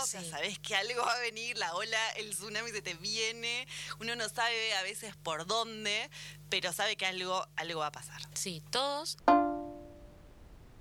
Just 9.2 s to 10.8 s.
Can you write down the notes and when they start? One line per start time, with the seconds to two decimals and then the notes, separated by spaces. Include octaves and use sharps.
9.28 D4 F4